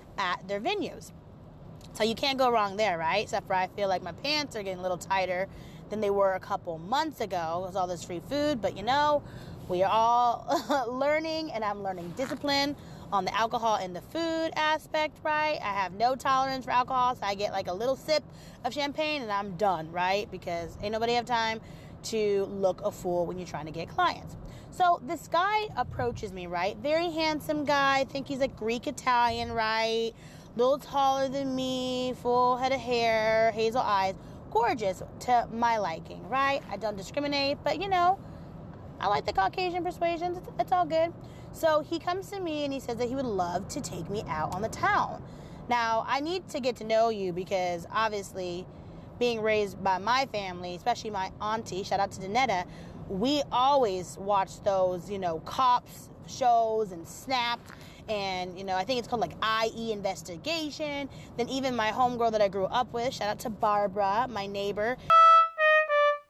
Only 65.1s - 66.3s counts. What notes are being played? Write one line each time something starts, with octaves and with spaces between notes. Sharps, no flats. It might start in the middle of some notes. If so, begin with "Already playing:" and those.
Already playing: E5
D#5
D5